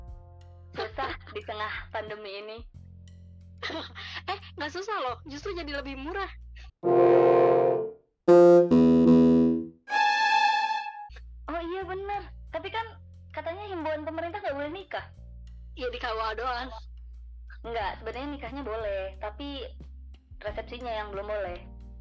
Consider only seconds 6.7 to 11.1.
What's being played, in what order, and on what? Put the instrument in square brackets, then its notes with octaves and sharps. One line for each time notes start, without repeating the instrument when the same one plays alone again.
[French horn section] D2 C3 F3 F4 A4 A#4
[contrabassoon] F3
E2
E2
[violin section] G#5 A5